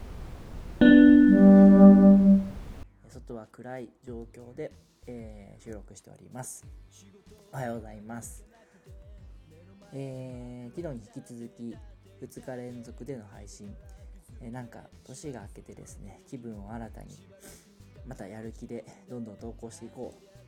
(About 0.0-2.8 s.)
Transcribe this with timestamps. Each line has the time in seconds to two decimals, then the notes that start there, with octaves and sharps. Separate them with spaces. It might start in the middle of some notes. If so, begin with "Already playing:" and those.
0.81 B3 D4
1.28 G3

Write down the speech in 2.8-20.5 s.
外は暗い状況で、えー収録しております。おはようございます。えー昨日に引き続き 2日連続での配信、えーなんか年が明けてですね気分を新たにまたやる気でどんどん投稿していこ